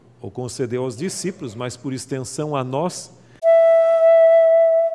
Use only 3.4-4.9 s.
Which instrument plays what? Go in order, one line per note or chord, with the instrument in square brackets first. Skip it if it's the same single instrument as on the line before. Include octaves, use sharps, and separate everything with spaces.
[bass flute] E5